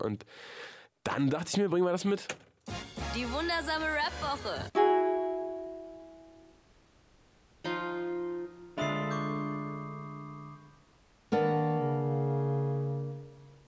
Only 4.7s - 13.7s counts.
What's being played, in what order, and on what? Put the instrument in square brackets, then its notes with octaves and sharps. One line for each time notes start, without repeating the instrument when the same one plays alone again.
[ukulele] E4 F#4 G#4
[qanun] F3 D#4 F4
[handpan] D3 E5 [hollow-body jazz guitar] G#3 D4 F4 [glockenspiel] B5 D#6 C7
[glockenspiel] C#6 D6 G6
[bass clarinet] D#3 [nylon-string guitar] A#3 B3 D4
[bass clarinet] C#3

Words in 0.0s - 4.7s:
Und dann dachte ich mir, bringen wir das mit. Die wundersame Rap-Woche.